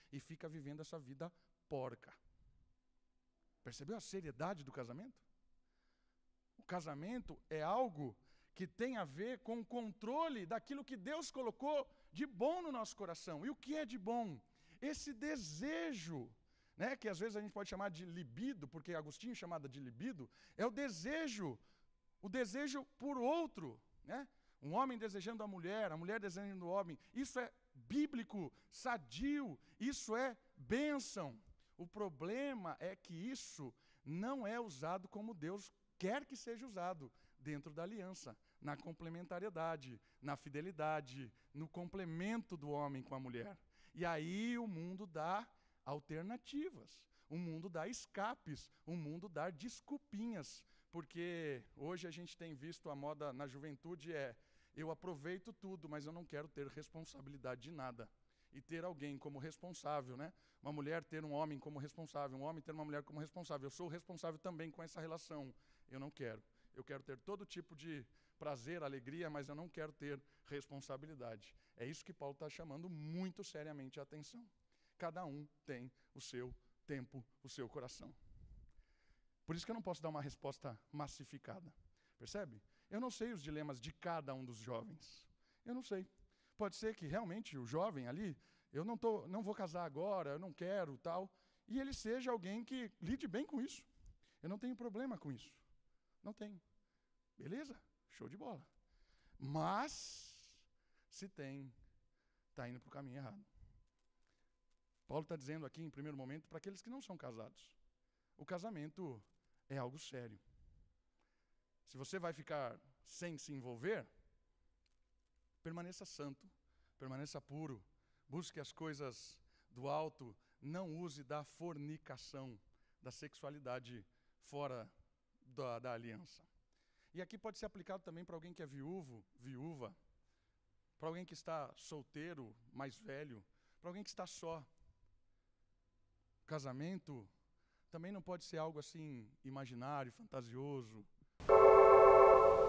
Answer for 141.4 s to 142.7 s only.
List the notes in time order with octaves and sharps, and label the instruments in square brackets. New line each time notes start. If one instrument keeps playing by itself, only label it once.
[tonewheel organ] G4 A4 C5 C#5 E5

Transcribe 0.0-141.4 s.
E fica vivendo essa vida porca. Percebeu a seriedade do casamento? O casamento é algo que tem a ver com o controle daquilo que Deus colocou de bom no nosso coração. E o que é de bom? Esse desejo, né, que às vezes a gente pode chamar de libido, porque Agostinho chamava de libido, é o desejo, o desejo por outro, né? Um homem desejando a mulher, a mulher desejando o homem. Isso é bíblico, sadio, isso é bênção. O problema é que isso não é usado como Deus quer que seja usado dentro da aliança, na complementariedade, na fidelidade, no complemento do homem com a mulher. E aí o mundo dá alternativas, o mundo dá escapes, o mundo dá desculpinhas, porque hoje a gente tem visto a moda na juventude é eu aproveito tudo, mas eu não quero ter responsabilidade de nada. E ter alguém como responsável, né? Uma mulher ter um homem como responsável, um homem ter uma mulher como responsável. Eu sou responsável também com essa relação. Eu não quero. Eu quero ter todo tipo de prazer, alegria, mas eu não quero ter responsabilidade. É isso que Paulo está chamando muito seriamente a atenção. Cada um tem o seu tempo, o seu coração. Por isso que eu não posso dar uma resposta massificada. Percebe? Eu não sei os dilemas de cada um dos jovens. Eu não sei. Pode ser que realmente o jovem ali, eu não, tô, não vou casar agora, eu não quero tal, e ele seja alguém que lide bem com isso. Eu não tenho problema com isso. Não tenho. Beleza? Show de bola. Mas, se tem, está indo para o caminho errado. Paulo está dizendo aqui, em primeiro momento, para aqueles que não são casados: o casamento é algo sério. Se você vai ficar sem se envolver, permaneça santo, permaneça puro, busque as coisas do alto, não use da fornicação, da sexualidade fora da, da aliança. E aqui pode ser aplicado também para alguém que é viúvo, viúva, para alguém que está solteiro, mais velho, para alguém que está só. Casamento também não pode ser algo assim imaginário, fantasioso,